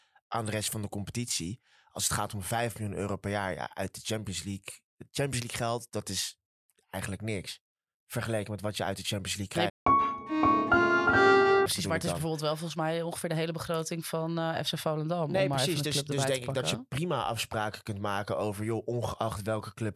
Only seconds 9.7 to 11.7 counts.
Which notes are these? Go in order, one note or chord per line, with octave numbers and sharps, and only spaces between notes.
C#6
D#4
C#6
F4 F6
F6
G4 G6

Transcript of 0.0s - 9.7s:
aan de rest van de competitie. Als het gaat om 5 miljoen euro per jaar ja, uit de Champions League. Het Champions League geld, dat is eigenlijk niks. Vergeleken met wat je uit de Champions League Nee, krijgt.